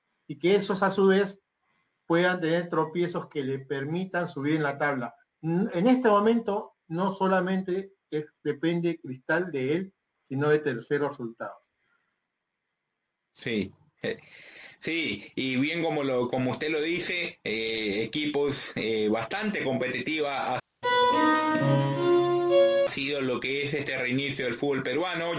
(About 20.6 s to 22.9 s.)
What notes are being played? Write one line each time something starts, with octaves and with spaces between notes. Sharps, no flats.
B4
D#4
C#3
F4
C#5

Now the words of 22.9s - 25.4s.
sido lo que es este reinicio del fútbol peruano.